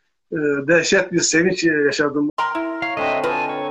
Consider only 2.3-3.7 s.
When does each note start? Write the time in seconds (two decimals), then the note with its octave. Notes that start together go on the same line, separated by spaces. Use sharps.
2.38 A#4 G5 A#5 C6
2.55 E4
2.82 C#5 F5
2.97 D3 C4 F#4 D#5 E5
3.24 F4 B4 D#5 G#5 A5
3.49 C#5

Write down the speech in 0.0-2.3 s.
e, dehşet bir sevinç yaşadım